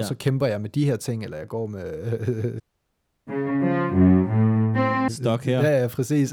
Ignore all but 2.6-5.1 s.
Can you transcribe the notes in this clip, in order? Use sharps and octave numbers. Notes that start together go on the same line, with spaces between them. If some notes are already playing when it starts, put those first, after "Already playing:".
C#3
F3
F#2
A2
C4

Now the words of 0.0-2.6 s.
så kæmper jeg med de her ting, eller jeg går med...